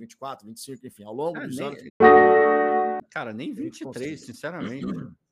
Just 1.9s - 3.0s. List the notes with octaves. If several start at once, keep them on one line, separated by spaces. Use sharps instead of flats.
A3 D4 F#4 D#6 A#6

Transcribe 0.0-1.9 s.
24, 25, enfim, ao longo ah, dos nem, anos.